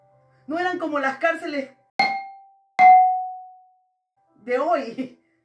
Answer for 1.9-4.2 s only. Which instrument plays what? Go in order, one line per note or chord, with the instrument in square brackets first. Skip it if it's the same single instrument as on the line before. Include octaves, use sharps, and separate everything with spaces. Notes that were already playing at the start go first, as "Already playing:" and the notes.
[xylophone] G5
F#5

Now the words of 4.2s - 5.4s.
de hoy,